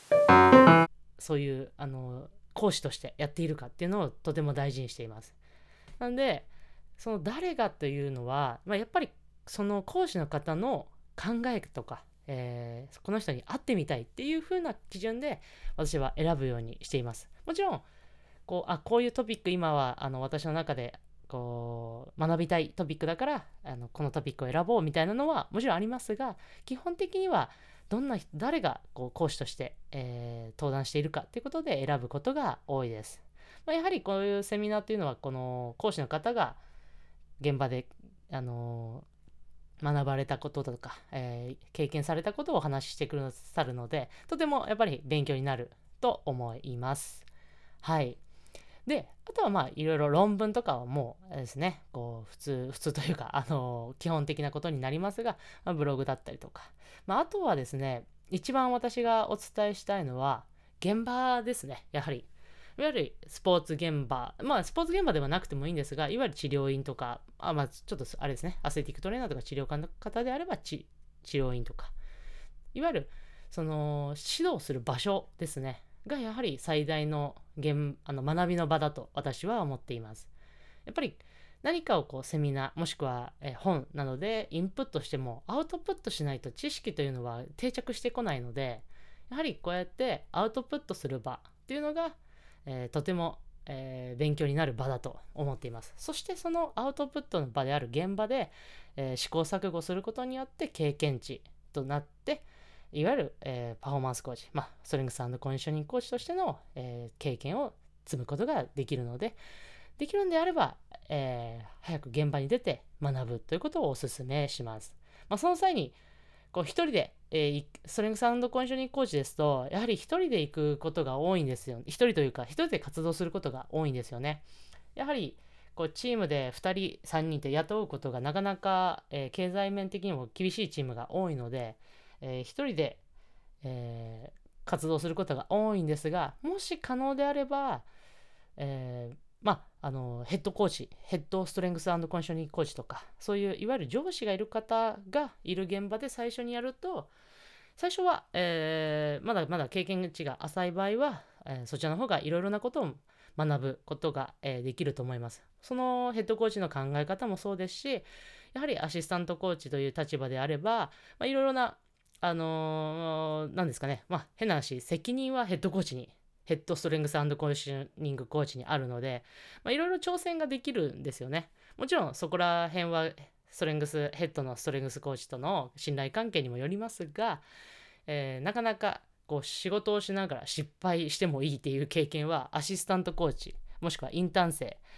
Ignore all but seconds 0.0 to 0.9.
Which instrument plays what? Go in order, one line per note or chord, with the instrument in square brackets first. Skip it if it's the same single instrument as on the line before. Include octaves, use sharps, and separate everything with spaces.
[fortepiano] D5
F#2
C4
E3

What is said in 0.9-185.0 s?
そういう、あの、講師としてやっているかっていうのをとても大事にしています。なんで、その誰がというのは、まあ、やっぱりその講師の方の考えとか、えー、この人に会ってみたいっていう風な基準で私は選ぶようにしています。もちろん、こう、あ、こういうトピック今はあの私の中でこう、学びたいトピックだから、あの、このトピックを選ぼうみたいなのはもちろんありますが、基本的には、どんな人、誰がこう講師として、えー、登壇しているかっていうことで選ぶことが多いです。まあ、やはりこういうセミナーっていうのは、この講師の方が現場で、あの、学ばれたこととか、えー、経験されたことをお話ししてくださるので、とてもやっぱり勉強になると思います。はい。で、あとはまあいろいろ論文とかはもうですね、こう普通、普通というか、あの、基本的なことになりますが、まあ、ブログだったりとか。まああとはですね、一番私がお伝えしたいのは、現場ですね、やはり。いわゆるスポーツ現場、まあスポーツ現場ではなくてもいいんですが、いわゆる治療院とか、あまあちょっとあれですね、アスレティックトレーナーとか治療家の方であれば治療院とか、いわゆるその指導する場所ですね。がやはり最大の現あの学びの場だと私は思っています。やっぱり何かをこうセミナーもしくは本などでインプットしてもアウトプットしないと知識というのは定着してこないのでやはりこうやってアウトプットする場っていうのが、えー、とても、えー、勉強になる場だと思っています。そしてそのアウトプットの場である現場で、えー、試行錯誤することによって経験値となっていわゆる、えー、パフォーマンスコーチ、まあ、ストレングスコンディショニングコーチとしての、えー、経験を積むことができるので、できるんであれば、えー、早く現場に出て学ぶということをお勧めします。まあ、その際に、こう、一人で、えー、ストレングスコンディショニングコーチですと、やはり一人で行くことが多いんですよ。一人というか、一人で活動することが多いんですよね。やはり、こう、チームで2人、3人って雇うことがなかなか、えー、経済面的にも厳しいチームが多いので、えー、一人で、えー、活動することが多いんですが、もし可能であれば、えー、まあ、あの、ヘッドコーチ、ヘッドストレングスコンディショニングコーチとか、そういういわゆる上司がいる方がいる現場で最初にやると、最初は、えー、まだまだ経験値が浅い場合は、えー、そちらの方がいろいろなことを学ぶことが、えー、できると思います。そのヘッドコーチの考え方もそうですし、やはりアシスタントコーチという立場であれば、いろいろなあのー、なんですかね。まあ、変な話、責任はヘッドコーチに、ヘッドストレングスコンディショニングコーチにあるので、まあ、いろいろ挑戦ができるんですよね。もちろん、そこら辺は、ストレングス、ヘッドのストレングスコーチとの信頼関係にもよりますが、えー、なかなか、こう、仕事をしながら失敗してもいいっていう経験は、アシスタントコーチ、もしくはインターン生、